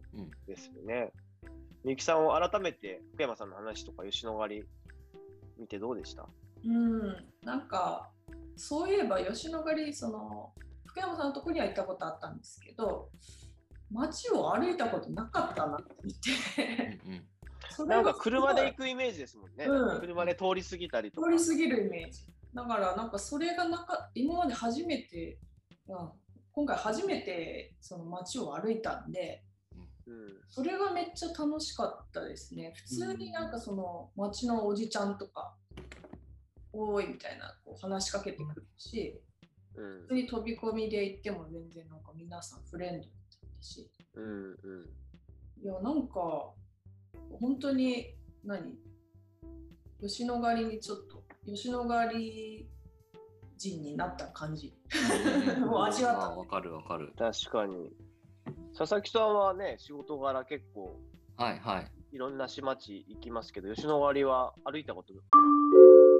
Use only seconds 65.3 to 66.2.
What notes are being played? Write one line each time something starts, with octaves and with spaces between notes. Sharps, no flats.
D4 D6
F#4 A4 C5